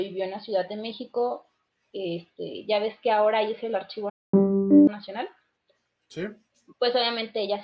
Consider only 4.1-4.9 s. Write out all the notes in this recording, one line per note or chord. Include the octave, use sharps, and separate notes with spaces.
G3
D4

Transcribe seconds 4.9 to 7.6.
Nacional, Sí. pues obviamente ella